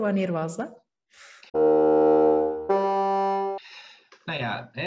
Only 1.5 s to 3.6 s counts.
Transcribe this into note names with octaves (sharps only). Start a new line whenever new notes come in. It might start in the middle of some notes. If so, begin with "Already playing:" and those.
D#2
G3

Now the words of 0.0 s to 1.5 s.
Wanneer was dat?